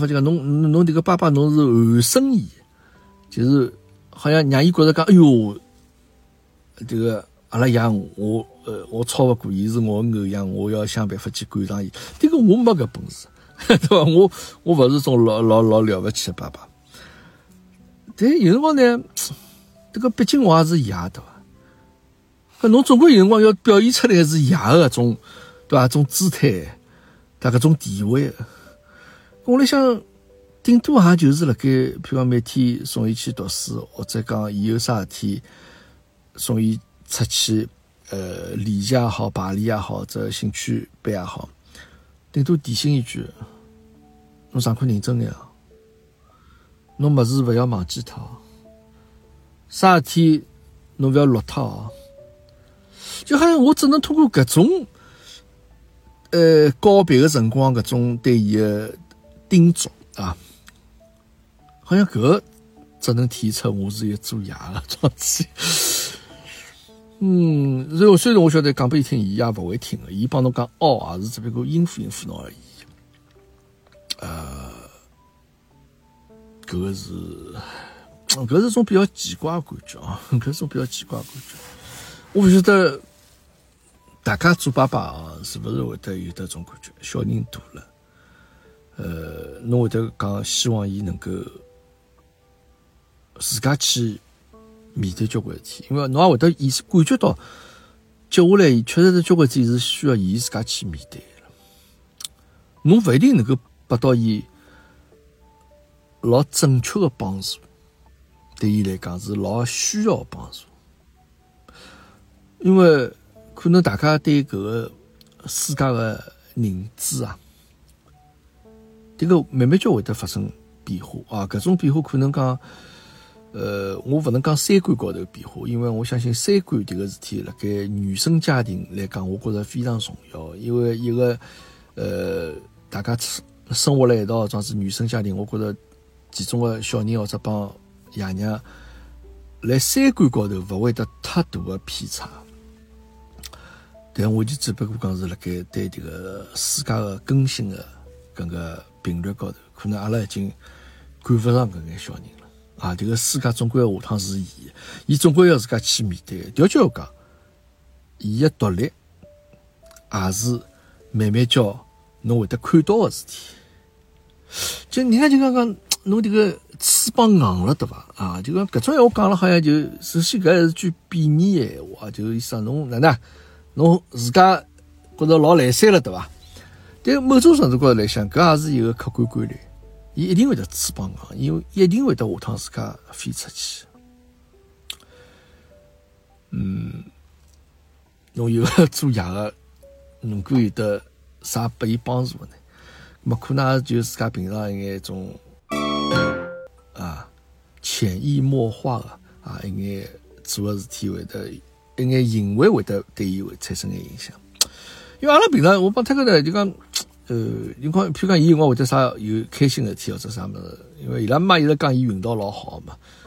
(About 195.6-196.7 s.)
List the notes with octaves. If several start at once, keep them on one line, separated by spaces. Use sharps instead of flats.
D2 E5 C#6 D6
F2 C3 F3 C5 F6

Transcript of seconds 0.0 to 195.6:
就讲侬，侬这个爸爸，侬是寒生伊，就是好像让伊觉着讲，哎哟，这个阿拉爷我，呃，我超不过伊，是我偶像，我要想办法去赶上伊。这个我没搿本事，对伐？我我勿是种老老老了勿起的爸爸。但有辰光呢，这个毕竟我也是爷，对伐？搿侬总归有辰光要表现出来是爷个种，对伐？种姿态，大搿种地位。我来想，顶多也就是辣盖，譬如讲每天送伊去读书，或者讲伊有啥事体送伊出去，呃，练习也好，排练也好，或者兴趣班也好，顶多提醒一句：侬上课认真点啊！侬物事勿要忘记脱，啥事体侬勿要落脱哦。就好像我只能通过搿种，呃，告别的辰光搿种对伊的叮嘱啊，好像搿个只能体现出我是一个做爷的状态。嗯，然后虽然我晓得讲拨伊听，伊也勿会听的，伊帮侬讲哦，也是只不过应付应付侬而已。呃，搿个是，搿是种比较奇怪的感觉啊，搿是种比较奇怪的感觉。我勿晓得。大家做爸爸啊，是不是会得有得种感觉？小人大了，呃，侬会得讲希望伊能够自家去面对交关事体，因为侬也会得意识感觉到，接下来确实是交关事体是需要伊自家去面对的。侬勿一定能够拨到伊老正确的帮助，对伊来讲是老需要帮助，因为。可能大家对搿个世界的认知啊，迭个慢慢就会得发生变化啊。搿种变化可能讲，呃，我勿能讲三观高头变化，因为我相信三观迭个事体，辣盖原生家庭来讲，我觉着非常重要。因为一个呃，大家生活辣一道，算是原生家庭，我觉着其中的小人或者帮爷娘，辣三观高头勿会得太大的偏差。但我就只不过讲是辣盖对这个世界的更新的搿个频率高头，可能阿拉已经赶勿上搿眼小人了啊！这个世界总归要下趟是伊，伊总归要自家去面对。调句话讲，伊的独立也是慢慢叫侬会得看到的事体。就人家就讲讲侬这个翅膀硬了对伐？啊，就讲搿种闲话讲了，好像就首先搿还是句贬义的闲话，就意思侬哪能？侬自家觉着老来三了，对伐？但某种程度高头来想，搿也是一个客观规律。伊一定会得翅膀硬，因为一定会得下趟自家飞出去。嗯，侬有个做爷个，如果有得啥拨伊帮助呢？么可能就自家平常一眼种